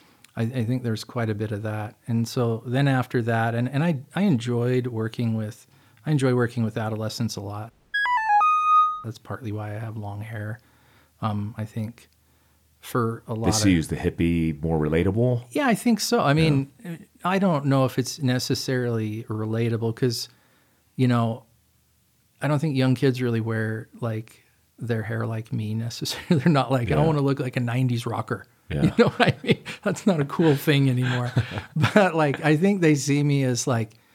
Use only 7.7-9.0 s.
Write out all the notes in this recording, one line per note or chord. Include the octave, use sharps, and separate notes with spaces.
G#6
B5
A5
G#5
D#6